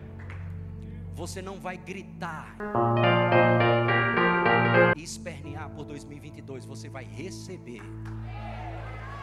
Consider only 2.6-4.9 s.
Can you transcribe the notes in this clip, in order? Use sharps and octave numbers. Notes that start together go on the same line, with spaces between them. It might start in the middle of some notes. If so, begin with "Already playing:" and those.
Already playing: G#3
A#2
D#5
F3 D5 F5
A#2 C5 D#5
A#2 A#4 D5
A#3 G4 A#4
F3 G4 A#4
A#2 G4 A#4
A#4
F3 G#4 C5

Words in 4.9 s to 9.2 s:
e espernear por 2022, você vai receber.